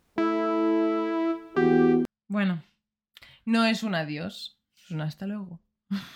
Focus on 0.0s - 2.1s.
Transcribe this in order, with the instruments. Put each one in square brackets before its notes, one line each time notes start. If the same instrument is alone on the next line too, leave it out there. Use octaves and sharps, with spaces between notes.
[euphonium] A3 [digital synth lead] E4
[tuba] E2 [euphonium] F#4 [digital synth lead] G4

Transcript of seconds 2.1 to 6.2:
bueno, No es un adiós, es un hasta luego.